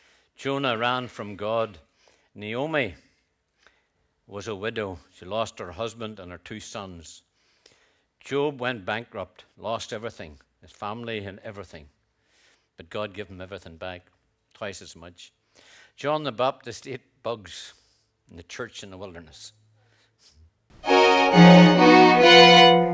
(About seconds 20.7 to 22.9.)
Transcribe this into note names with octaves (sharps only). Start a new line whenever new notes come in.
C#4 F#4 A#4 D#5 G#5
F3 D#4 G#4 C#5 F#5
B3 D#4 F#4
F3 F4 B4 F#5